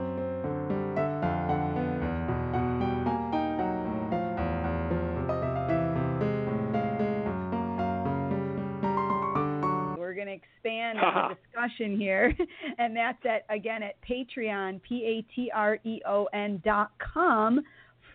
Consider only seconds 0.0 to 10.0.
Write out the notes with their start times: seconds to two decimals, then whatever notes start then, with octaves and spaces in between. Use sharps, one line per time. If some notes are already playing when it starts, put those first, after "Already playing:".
Already playing: F#2 C4
0.18 C4
0.44 D3
0.70 G3
0.96 D3 E5
1.22 F2 F5
1.49 D3 F#5
1.76 B3
2.02 E2
2.28 B2
2.54 B2 F#5
2.80 G3 G5
3.06 A#3 G#5
3.32 D#4 G5
3.59 F#3 F#5
3.85 A2
4.12 F3 F5
4.37 E2
4.64 E2
4.91 F3
5.16 C3
5.29 D#5
5.42 C3 E5
5.56 F5
5.68 E3 E5
5.96 C3
6.21 G#3
6.47 A2
6.73 G#3 F5
6.99 G#3
7.26 F#2
7.52 A#3
7.78 F#2 F5
8.05 C#3
8.31 G3
8.58 G3
8.83 G3 A#5
8.97 C6
9.10 G3 C6
9.22 C#6
9.35 D3 D6
9.63 F#3 C#6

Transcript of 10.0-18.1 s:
We're going to expand the discussion here, and that's at again at Patreon, p a t r e o n dot com